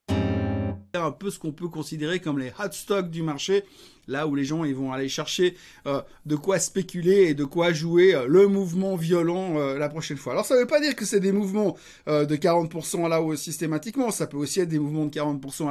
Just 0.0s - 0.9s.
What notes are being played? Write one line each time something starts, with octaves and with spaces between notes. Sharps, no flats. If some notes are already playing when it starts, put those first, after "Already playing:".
F2 G#2 G3 C4 C#4